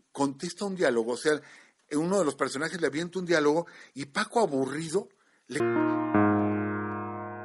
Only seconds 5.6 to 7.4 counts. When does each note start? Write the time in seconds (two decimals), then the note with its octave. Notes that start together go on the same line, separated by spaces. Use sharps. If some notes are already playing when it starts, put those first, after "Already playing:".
Already playing: A#2 F4
5.76 D#4
6.14 G#2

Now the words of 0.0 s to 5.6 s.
contesta un diálogo, o sea, uno de los personajes le avienta un diálogo y Paco aburrido le